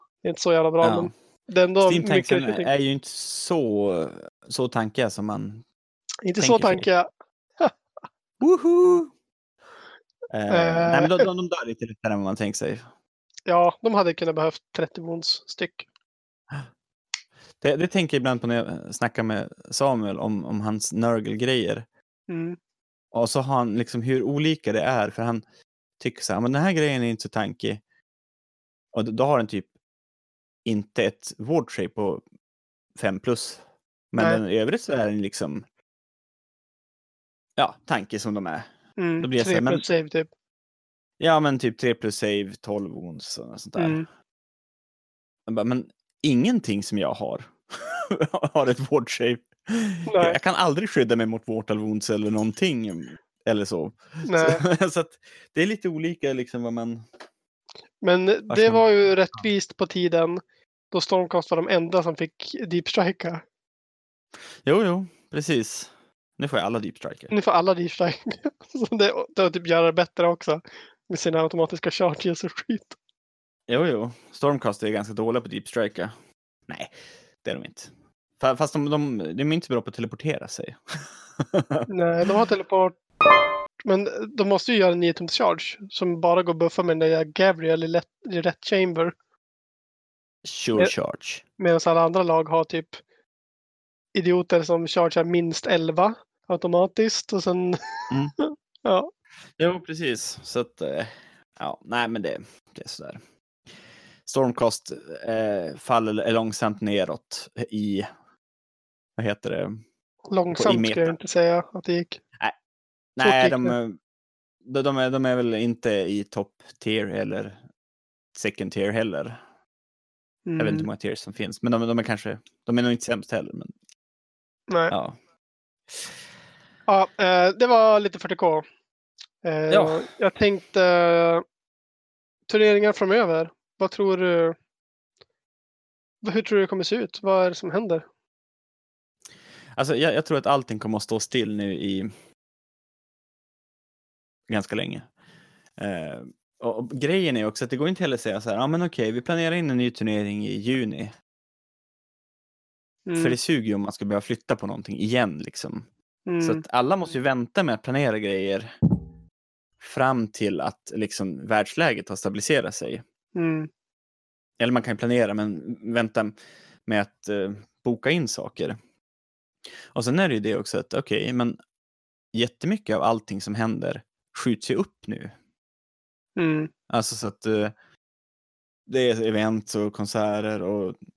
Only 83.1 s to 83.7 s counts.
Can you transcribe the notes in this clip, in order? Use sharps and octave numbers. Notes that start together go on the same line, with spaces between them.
D5 C6 D#6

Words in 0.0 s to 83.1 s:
det inte så jävla bra. Ja. Men det är ändå mycket, är ju inte så, så tankiga som man inte så jag. Woho! Eh, Eh. nej, men de, de, de dör lite lättare än vad man tänker sig. Ja, de hade kunnat behövt 30 wounds styck. Det, det tänker jag ibland på när jag snackar med Samuel om, om hans Nurgle-grejer. Mm. Och så har han liksom hur olika det är, för han tycker så här, men den här grejen är inte så tankig. Och då, har den typ inte ett ward shape på 5 plus. Men Nej. den, i övrigt så är den liksom ja, tanke som de är. Mm. Då blir jag så Tre här, men- plus save typ. Ja, men typ 3 plus save, 12 wounds och sånt där. Mm. Bara, men ingenting som jag har har ett ward shape. Nej. Jag kan aldrig skydda mig mot mortal wounds eller någonting. Eller så. Nej. Så, så att det är lite olika liksom vad man... Men det var ju rättvist på tiden. då Stormcast var de enda som fick Deep Strika. Jo, jo, precis. Nu får jag alla Deep Striker. Nu får alla Deep Strike. Så det, det typ göra det bättre också. Med sina automatiska charges och skit. Jo, jo. Stormcast är ganska dåliga på Deep Striker. Nej, det är de inte. Fa- Fast de, de, de är inte bra på att teleportera sig. Nej, de har teleport.